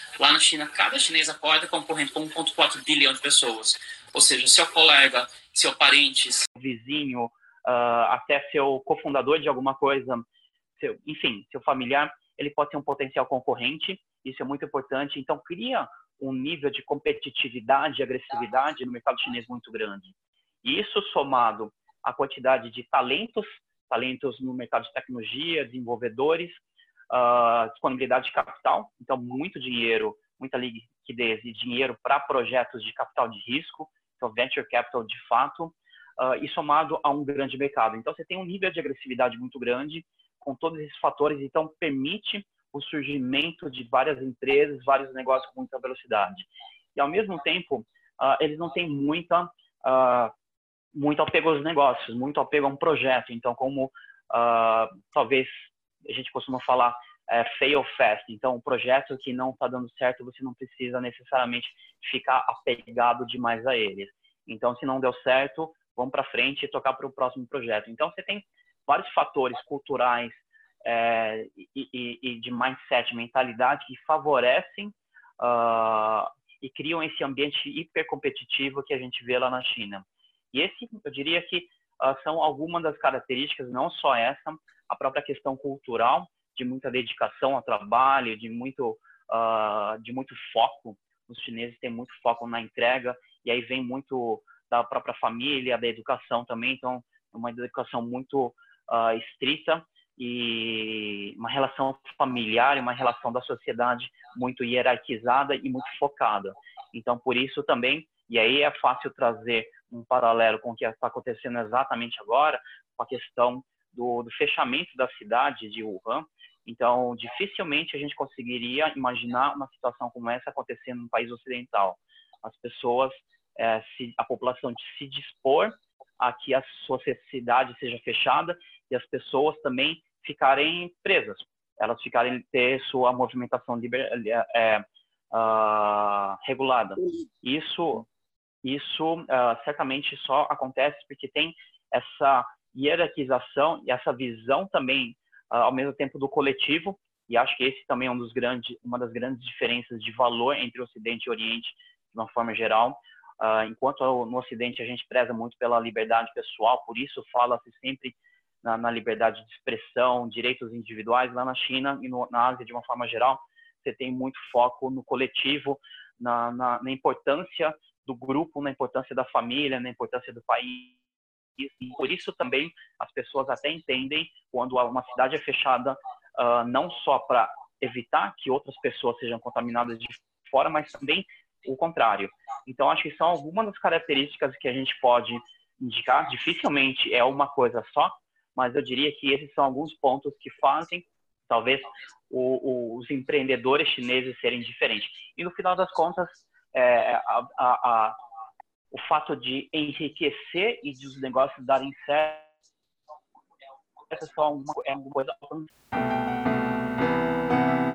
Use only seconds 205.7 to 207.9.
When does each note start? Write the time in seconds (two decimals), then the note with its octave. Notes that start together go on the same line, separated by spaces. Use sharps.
205.92 C2 B2 A3 G5
206.10 G5
206.28 F#5
206.45 C2 B2 A3
206.98 C2 C3 E3 B3
207.50 C2 C3 E3 B3 F#5
207.68 E5